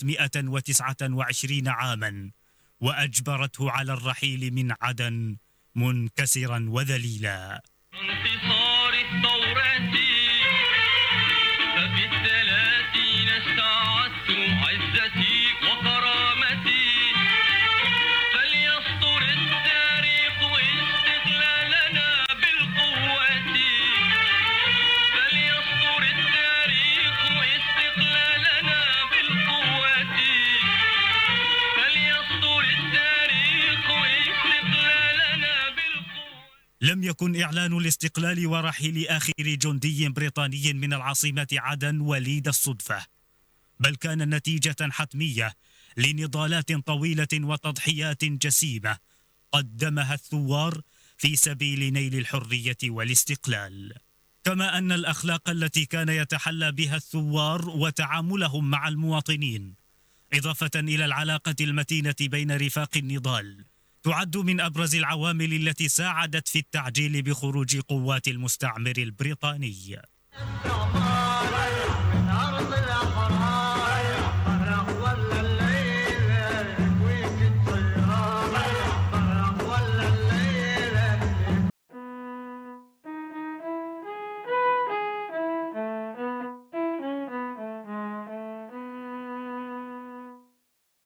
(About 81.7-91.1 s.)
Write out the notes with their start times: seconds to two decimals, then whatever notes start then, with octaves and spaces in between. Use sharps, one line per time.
81.92 B3
83.05 D#4
83.33 D#4
83.62 E4
84.04 G#4
84.47 B4
84.89 G#4
85.32 E4
85.74 A3
86.17 B3
86.73 E4
87.01 C#4
87.30 B3
87.58 A3
87.86 G#3
88.29 A3
88.72 B3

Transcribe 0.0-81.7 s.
129 عاما وأجبرته على الرحيل من عدن منكسرا وذليلا. يكن إعلان الاستقلال ورحيل آخر جندي بريطاني من العاصمة عدن وليد الصدفة. بل كان نتيجة حتمية لنضالات طويلة وتضحيات جسيمة قدمها الثوار في سبيل نيل الحرية والاستقلال. كما أن الأخلاق التي كان يتحلى بها الثوار وتعاملهم مع المواطنين إضافة إلى العلاقة المتينة بين رفاق النضال تعد من أبرز العوامل التي ساعدت في التعجيل بخروج قوات المستعمر البريطاني.